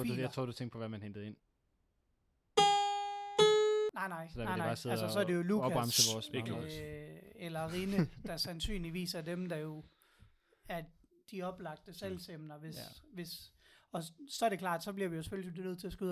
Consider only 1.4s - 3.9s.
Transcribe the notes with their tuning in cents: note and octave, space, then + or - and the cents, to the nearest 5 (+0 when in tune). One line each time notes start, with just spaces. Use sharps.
G#4 -40
G#4 +45